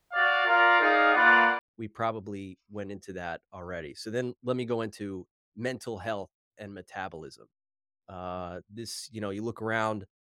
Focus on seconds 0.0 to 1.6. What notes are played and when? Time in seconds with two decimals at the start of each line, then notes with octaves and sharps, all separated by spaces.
0.12 F#4 D5 F5
0.46 F4 A#4 D5 F5
0.80 D#4 G#4 D5 F5
1.13 A#3 F4 B4 D5 F#5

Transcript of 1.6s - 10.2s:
we probably went into that already. So then let me go into mental health and metabolism. Uh, this, you know, you look around,